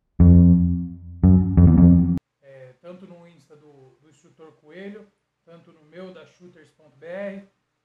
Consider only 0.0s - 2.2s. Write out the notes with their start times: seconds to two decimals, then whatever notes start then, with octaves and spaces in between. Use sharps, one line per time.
0.20 F2
1.24 F#2
1.57 F2
1.67 E2
1.78 F2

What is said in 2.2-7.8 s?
é, tanto no Insta do, do instrutor Coelho, tanto no meu da shooters.br.